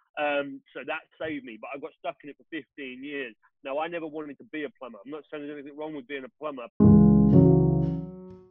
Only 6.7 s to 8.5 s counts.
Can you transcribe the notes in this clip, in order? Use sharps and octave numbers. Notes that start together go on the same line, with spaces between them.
C#2 C#3 E3 G#3
C#2 C#3 E3 F#3